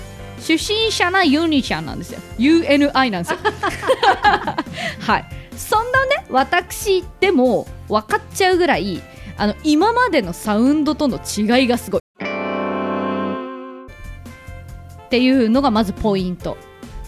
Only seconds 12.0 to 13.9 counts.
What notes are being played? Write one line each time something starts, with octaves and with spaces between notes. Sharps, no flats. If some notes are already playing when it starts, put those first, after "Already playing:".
E2 G2 G#3 A3 C4 F#4 D5